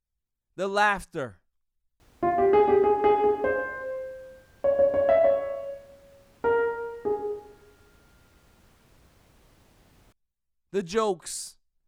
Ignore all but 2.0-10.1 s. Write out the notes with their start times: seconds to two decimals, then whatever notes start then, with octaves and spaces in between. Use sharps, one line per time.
2.23 F4
2.38 G4
2.53 G#4
2.68 G4
2.84 G#4
3.04 G#4
3.24 G#4
3.44 C5
4.64 C#5
4.79 C#5
4.94 C#5
5.09 E5
5.24 C#5
6.44 A#4
7.05 G#4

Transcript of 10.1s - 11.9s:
the jokes,